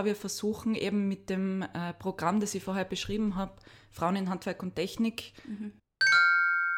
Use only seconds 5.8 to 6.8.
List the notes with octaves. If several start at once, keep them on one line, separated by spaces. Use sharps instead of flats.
G6
C#7
F6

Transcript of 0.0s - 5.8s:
Wir versuchen eben mit dem äh, Programm, das ich vorher beschrieben habe, Frauen in Handwerk und Technik, mhm.